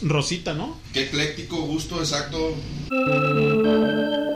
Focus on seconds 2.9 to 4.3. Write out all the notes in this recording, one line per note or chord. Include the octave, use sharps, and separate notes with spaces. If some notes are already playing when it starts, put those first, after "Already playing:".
Already playing: C4 E6
D3
A3
D4 G6
D4